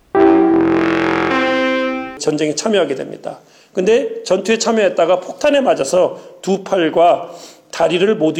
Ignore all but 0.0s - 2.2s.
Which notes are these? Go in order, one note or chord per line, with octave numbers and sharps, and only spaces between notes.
F#2 E4 G4
F1
C4